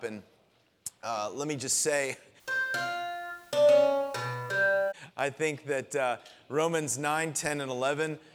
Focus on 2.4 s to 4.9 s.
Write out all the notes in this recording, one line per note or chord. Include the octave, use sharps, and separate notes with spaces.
C5
F4
D4
C#4
B2
G3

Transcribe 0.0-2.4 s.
And uh, let me just say,